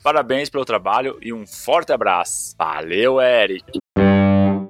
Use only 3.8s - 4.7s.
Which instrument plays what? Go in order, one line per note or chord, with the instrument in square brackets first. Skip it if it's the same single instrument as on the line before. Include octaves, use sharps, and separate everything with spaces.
[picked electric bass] G2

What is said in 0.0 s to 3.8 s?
Parabéns pelo trabalho e um forte abraço. Valeu, Eric.